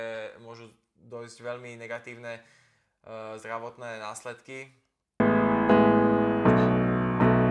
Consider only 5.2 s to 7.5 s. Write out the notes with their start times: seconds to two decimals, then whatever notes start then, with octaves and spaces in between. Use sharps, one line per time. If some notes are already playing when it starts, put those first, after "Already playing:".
Already playing: A1 A2 E3 G#3 B3
5.69 A1 A2 E3 G#3 B3
6.45 B1 B2 A3
7.20 B1 B2 A3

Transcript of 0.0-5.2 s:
môžu dojsť veľmi negatívne uh, zdravotné následky.